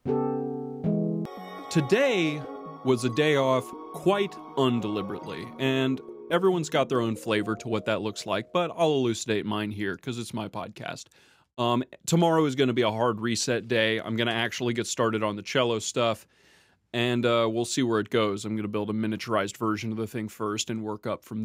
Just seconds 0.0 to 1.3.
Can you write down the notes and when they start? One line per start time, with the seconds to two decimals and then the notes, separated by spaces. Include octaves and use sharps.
0.06 C#3 B3 G4 A4
0.84 E3 G#3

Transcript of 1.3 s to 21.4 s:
Today was a day off quite undeliberately, and everyone's got their own flavor to what that looks like, but I'll elucidate mine here because it's my podcast. Um, tomorrow is going to be a hard reset day. I'm going to actually get started on the cello stuff and uh, we'll see where it goes. I'm going to build a miniaturized version of the thing first and work up from